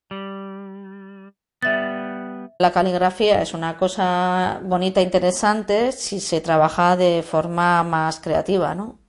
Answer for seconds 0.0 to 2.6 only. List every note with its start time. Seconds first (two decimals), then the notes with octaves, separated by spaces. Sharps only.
0.11 G3
1.62 G3 B3 E5 A6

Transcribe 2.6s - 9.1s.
la caligrafía es una cosa bonita, interesante, si se trabaja de forma más creativa, ¿no?